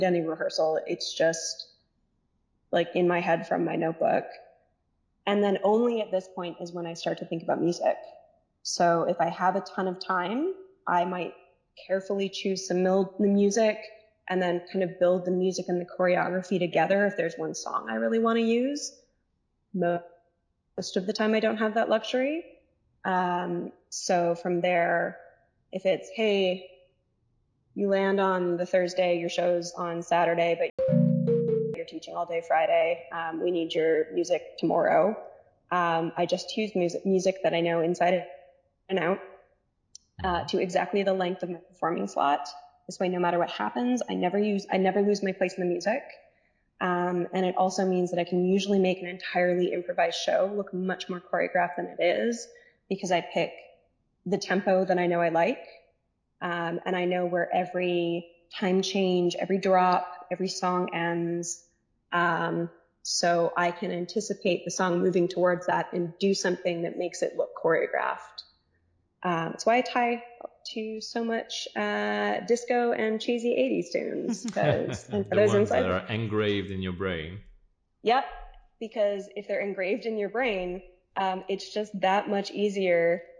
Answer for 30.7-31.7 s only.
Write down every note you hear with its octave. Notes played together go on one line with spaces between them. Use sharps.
C5
D3 F3 A#3 D5
C5
A#4
A4